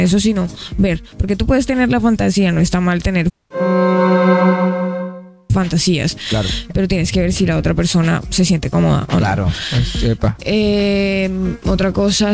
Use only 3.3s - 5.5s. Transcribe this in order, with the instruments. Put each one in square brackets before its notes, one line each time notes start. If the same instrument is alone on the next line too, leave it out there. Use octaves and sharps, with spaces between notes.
[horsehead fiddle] F#3 C5